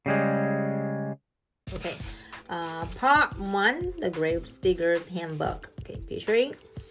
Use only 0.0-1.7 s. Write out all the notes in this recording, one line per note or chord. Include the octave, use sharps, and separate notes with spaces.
C#3 G3 G#3